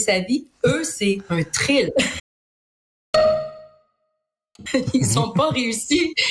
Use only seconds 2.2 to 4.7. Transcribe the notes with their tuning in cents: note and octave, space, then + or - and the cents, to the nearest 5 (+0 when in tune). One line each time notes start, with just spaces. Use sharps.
D#5 +5